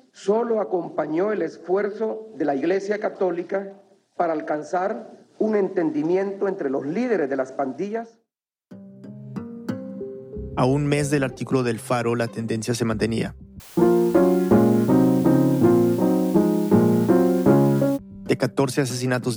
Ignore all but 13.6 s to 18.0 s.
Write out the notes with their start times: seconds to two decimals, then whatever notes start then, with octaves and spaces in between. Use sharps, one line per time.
13.77 F3 A#3 F4
14.14 F#3 C#4 F4
14.51 A#2 G#3 C#4 F4
14.88 C3 F#3 C4 D#4
15.24 C#3 F3 C4 D#4
15.61 A#2 F3 C4 F4
15.98 F#3 C4 D#4
16.34 F3 G#3 D#4
16.71 A#2 F3 G#3
17.08 F#3 C4 F4
17.46 C#3 G#3 C#4 F4
17.81 C#4